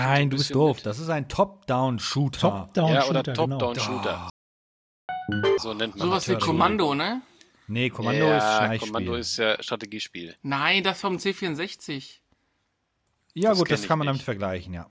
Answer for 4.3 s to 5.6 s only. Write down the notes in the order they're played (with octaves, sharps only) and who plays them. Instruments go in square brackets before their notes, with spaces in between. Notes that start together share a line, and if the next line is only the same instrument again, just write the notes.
[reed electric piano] F#5
G#2 F#6
[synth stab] G4 D5 C6 [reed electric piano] A4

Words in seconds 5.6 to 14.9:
So nennt man Sowas wie das. Kommando, ne? Nee, Kommando ist ja, Schleichspiel. Kommando ist ja Strategiespiel. Nein, das vom C64. ja das gut, das kann man nicht. damit vergleichen, ja.